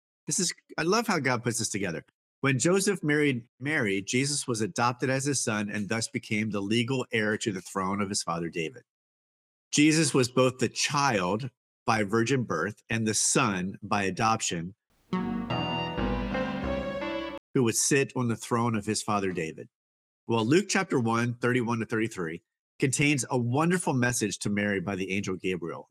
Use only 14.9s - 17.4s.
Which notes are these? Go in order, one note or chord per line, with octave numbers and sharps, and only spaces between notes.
G#1 F#3 A#3
E2 B2 F#3 B3 D4 A#5
G#1 A#2 G3 B4
D2 C4 C5
C2 C#5
D4 E4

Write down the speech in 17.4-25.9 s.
who would sit on the throne of his father David. Well, Luke chapter 1, 31 to 33 contains a wonderful message to Mary by the angel Gabriel.